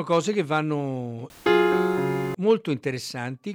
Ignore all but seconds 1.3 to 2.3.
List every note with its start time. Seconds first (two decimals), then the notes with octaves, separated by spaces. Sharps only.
1.46 F#3 F4 G#4
1.72 F#3
1.97 C#3